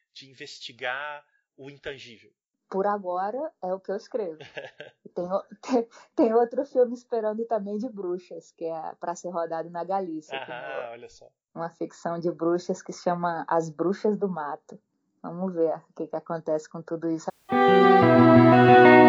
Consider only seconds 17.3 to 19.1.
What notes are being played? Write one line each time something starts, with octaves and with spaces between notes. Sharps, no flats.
B3 G4
F#3
B3
B2 E4
B2
B2
B3 F#4
B3
D#4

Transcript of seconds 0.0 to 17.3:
de investigar o intangível. Por agora é o que eu escrevo. tem, tem, tem, outro filme esperando também de bruxas, que é para ser rodado na Galícia. Ah, olha só. Uma ficção de bruxas que se chama As Bruxas do Mato. Vamos ver o que, que acontece com tudo isso.